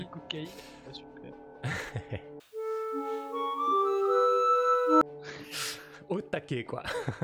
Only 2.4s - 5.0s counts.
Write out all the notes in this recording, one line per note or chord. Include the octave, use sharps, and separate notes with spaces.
A4
C#4
A#4 C#6
D6
G4
E6
D#6
B4 E6
B4
D#4 E6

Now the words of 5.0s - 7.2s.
Au taquet, quoi.